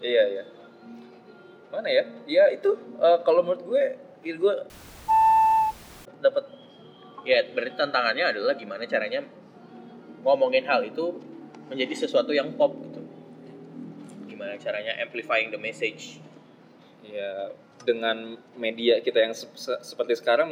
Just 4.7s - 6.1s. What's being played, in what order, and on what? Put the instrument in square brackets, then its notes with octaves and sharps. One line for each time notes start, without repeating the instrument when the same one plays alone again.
[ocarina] A5